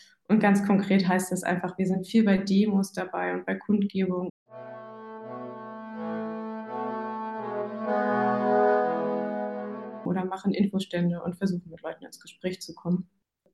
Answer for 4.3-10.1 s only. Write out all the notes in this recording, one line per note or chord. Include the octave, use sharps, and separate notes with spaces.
B2 A3
B2 A3
A2 E3
B2 A3
B2 G#3
A3
G#3 B3
B2
A2 E3
B2 G#3
A3
A3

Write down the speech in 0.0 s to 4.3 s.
und ganz konkret heißt das einfach, wir sind viel bei Demos dabei und bei Kundgebungen